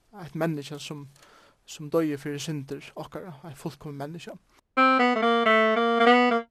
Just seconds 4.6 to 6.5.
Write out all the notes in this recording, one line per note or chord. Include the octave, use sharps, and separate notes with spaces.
C4
B3
A3
A#3
A3
A#3
A#3
B3
A#3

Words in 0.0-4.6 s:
et menneske som som døye fyrir synder okkara, er fullkommen menneske.